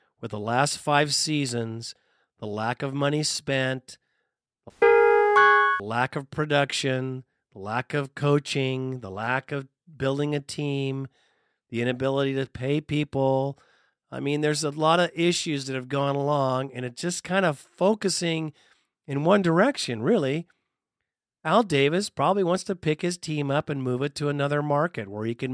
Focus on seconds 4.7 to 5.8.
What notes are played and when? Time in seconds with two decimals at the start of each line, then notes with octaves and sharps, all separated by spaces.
4.82 G#4 A#4
5.36 C#6 F#6 G#6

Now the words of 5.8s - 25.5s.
lack of production, the lack of coaching, the lack of building a team, the inability to pay people. I mean, there's a lot of issues that have gone along, and it's just kind of focusing in one direction, really. Al Davis probably wants to pick his team up and move it to another market where he can